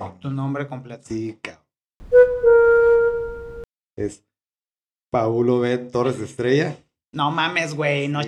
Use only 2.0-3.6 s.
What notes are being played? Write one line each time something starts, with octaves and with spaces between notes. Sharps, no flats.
B4
A#4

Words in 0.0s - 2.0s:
en- Tu nombre completo. Sí, cabrón.